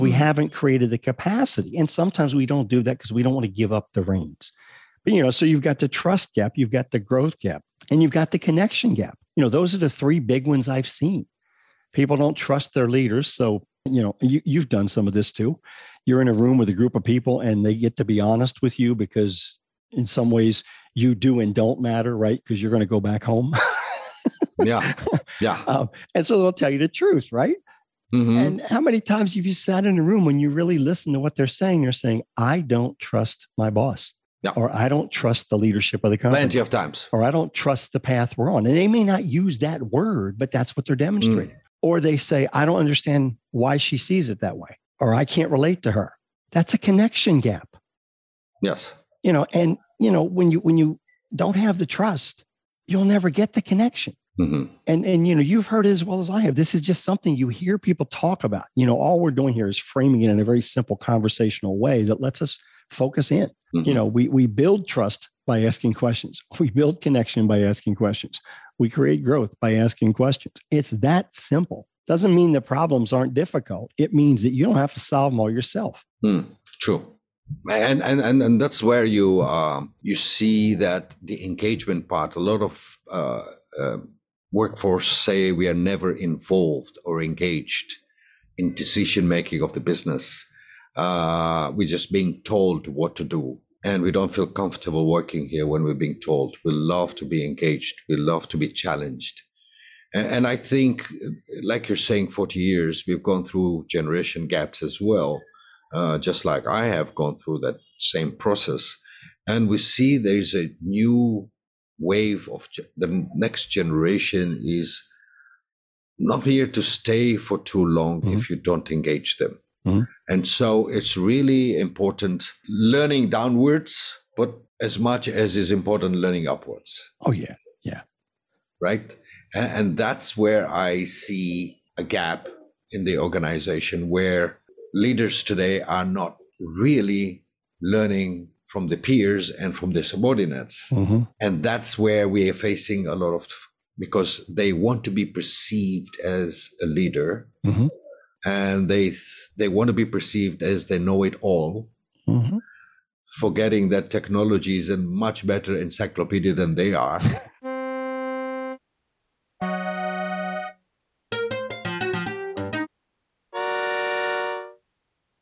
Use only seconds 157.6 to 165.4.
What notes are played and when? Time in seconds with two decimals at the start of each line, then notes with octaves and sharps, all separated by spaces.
157.64 C4
159.62 F#3 D#5 F#5
161.32 A#4
161.51 C5
161.70 F5
161.85 F3
162.01 F#4
162.13 F3
162.26 G4
162.57 G2
162.73 D#4
163.55 F#4 A#4 D5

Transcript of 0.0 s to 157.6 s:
we haven't created the capacity. And sometimes we don't do that because we don't want to give up the reins. But, you know, so you've got the trust gap, you've got the growth gap, and you've got the connection gap. You know, those are the three big ones I've seen. People don't trust their leaders. So you know you, you've done some of this too you're in a room with a group of people and they get to be honest with you because in some ways you do and don't matter right because you're going to go back home yeah yeah um, and so they'll tell you the truth right mm-hmm. and how many times have you sat in a room when you really listen to what they're saying they're saying i don't trust my boss yeah. Or I don't trust the leadership of the company. Plenty of times. Or I don't trust the path we're on. And they may not use that word, but that's what they're demonstrating. Mm or they say, I don't understand why she sees it that way, or I can't relate to her. That's a connection gap. Yes. You know, and you know, when you when you don't have the trust, you'll never get the connection. Mm-hmm. And and you know, you've heard it as well as I have. This is just something you hear people talk about. You know, all we're doing here is framing it in a very simple conversational way that lets us focus in. Mm-hmm. You know, we we build trust by asking questions. We build connection by asking questions. We create growth by asking questions. It's that simple. Doesn't mean the problems aren't difficult. It means that you don't have to solve them all yourself. Mm, true. And, and and and that's where you uh, you see that the engagement part. A lot of uh, uh, workforce say we are never involved or engaged in decision making of the business. Uh, we're just being told what to do and we don't feel comfortable working here when we're being told. We love to be engaged. We love to be challenged. And, and I think, like you're saying, 40 years, we've gone through generation gaps as well, uh, just like I have gone through that same process. And we see there's a new wave of ge- the next generation is not here to stay for too long Mhm. if you don't engage them. Mhm. And so it's really important learning downwards, but as much as is important learning upwards Oh yeah. yeah. right? And, and that's where I see a gap in the organization where leaders today are not really learning from the peers and from the subordinates. hmm And that's where we are facing a lot of because they want to be perceived as a leader. Hmm and they they want to be perceived as they know it all. Hmm forgetting that technology is a much better encyclopedia than they are.